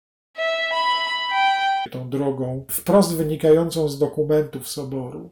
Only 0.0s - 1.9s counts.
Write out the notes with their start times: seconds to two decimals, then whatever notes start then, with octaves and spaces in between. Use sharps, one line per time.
0.37 E5
0.73 B5
1.32 G5